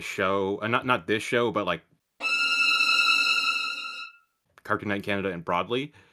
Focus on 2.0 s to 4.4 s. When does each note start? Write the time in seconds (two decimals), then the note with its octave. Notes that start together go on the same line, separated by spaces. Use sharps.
2.23 E6 F6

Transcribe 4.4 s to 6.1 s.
Cartoon Night Canada and broadly.